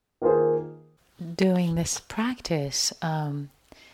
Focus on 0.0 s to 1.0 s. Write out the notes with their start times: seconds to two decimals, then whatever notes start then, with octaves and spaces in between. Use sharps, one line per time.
0.22 D#3 A#3 F4 G#4 C5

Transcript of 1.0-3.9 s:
doing this practice um,